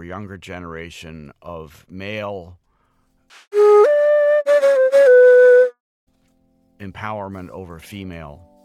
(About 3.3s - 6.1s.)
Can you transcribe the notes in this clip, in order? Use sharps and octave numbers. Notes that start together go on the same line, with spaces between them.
G#4
D5
D5
C#5
C5
C#5
B4